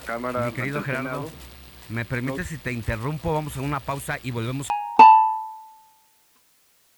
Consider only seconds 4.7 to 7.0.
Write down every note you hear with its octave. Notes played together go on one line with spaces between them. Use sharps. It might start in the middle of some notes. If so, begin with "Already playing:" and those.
Already playing: G#5 A#5
A5 B5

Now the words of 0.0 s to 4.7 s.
Cámara... Mi querido ante el Gerardo, Senado, ¿me permites si te interrumpo? Vamos a una pausa y volvemos